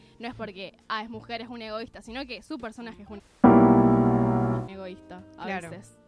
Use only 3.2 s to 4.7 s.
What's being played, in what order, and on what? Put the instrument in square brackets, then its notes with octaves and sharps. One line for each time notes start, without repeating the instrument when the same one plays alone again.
[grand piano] B1 B2 G3 A#3 E4